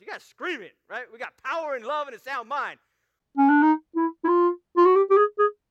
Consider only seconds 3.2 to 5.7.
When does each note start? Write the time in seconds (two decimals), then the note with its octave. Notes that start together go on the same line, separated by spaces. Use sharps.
3.37 C#4
3.49 D4
3.62 D#4
3.96 E4
4.24 E4
4.28 F4
4.77 F4
4.85 F#4
4.96 G4
5.10 G4
5.17 G#4
5.39 G#4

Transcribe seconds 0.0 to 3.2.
You got to scream it, right? We got power and love and a sound mind.